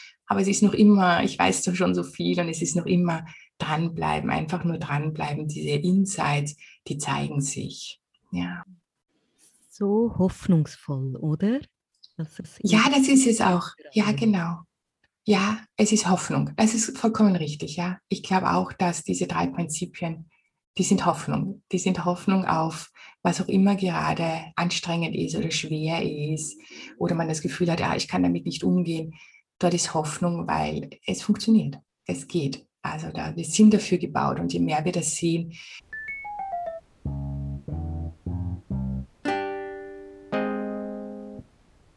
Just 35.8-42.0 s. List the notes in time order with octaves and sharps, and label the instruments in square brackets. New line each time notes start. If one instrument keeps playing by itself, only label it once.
[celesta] A6
C#7
G#5
G5
F5
E5
[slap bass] C#2
E2 D3
F2 G#2
C2 G3
[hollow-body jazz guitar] D4 G4
[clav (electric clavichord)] G#3 C4 D#5